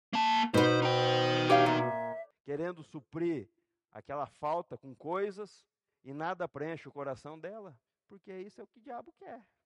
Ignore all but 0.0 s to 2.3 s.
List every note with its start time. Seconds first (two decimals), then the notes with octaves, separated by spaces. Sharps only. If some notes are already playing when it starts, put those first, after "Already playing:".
0.13 A#3 A5
0.54 B2 B3 D#4 C5
0.82 D#4 C5 G5
1.50 G4 C#5 F5
1.66 A#2 E5